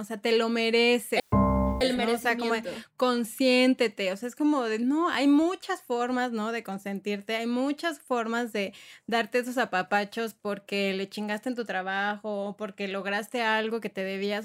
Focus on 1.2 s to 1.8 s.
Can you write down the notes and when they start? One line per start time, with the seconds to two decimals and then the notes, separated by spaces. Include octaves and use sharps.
1.32 C2 C6